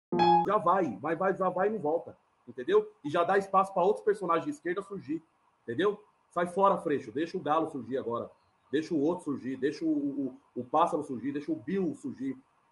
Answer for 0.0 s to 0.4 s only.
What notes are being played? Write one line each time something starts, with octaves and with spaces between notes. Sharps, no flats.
F3
G#5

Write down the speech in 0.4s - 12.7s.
Já vai. Vai, vai, já vai e não volta. Entendeu? E já dá espaço para outros personagens de esquerda surgir. Entendeu? Sai fora, Freixo. Deixa o Galo surgir agora. Deixa o outro surgir. Deixa o, o, o Pássaro surgir. Deixa o Bill surgir.